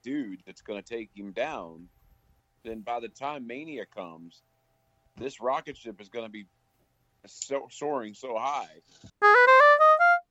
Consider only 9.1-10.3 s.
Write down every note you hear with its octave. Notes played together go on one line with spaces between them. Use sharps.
G#4
B4
C5
D5
D#5
F5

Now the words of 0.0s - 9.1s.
dude that's going to take him down, then by the time Mania comes, this rocket ship is going to be so, soaring so high,